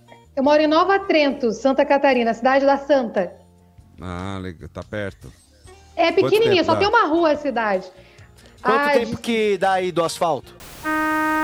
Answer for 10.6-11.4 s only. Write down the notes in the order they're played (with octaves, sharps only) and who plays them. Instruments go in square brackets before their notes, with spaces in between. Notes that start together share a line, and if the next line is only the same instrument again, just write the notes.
[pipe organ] D#4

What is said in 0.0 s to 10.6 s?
eu moro em Nova Trento, Santa Catarina, cidade da Santa. Ah, legal. Tá perto. É pequenininha, só dá? tem uma rua a cidade. Quanto Ah, tempo que dá aí do asfalto?